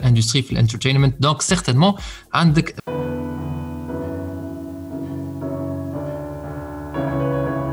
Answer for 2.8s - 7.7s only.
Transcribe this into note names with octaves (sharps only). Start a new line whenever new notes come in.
E2 D3 B4
E2 D3
F#2 E3 B4
F#2 E3
F#2 C#3 E3
F#2 C#3 E3 C#5
D2 D3 D5
D2 D3
C#2 C#3 E3 C#5
C#5
B4
C#5
C#2 C#3 E3 C#5